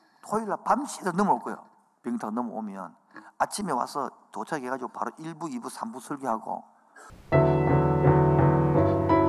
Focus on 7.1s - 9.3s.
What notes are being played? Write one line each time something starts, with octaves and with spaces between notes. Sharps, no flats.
E2 D3 F#3 E5
E2 D3 F#3
E2 D3 F#3
E2 D3 F#3
G2 F#3 C#4 E4
F#3 C#4 E4 B5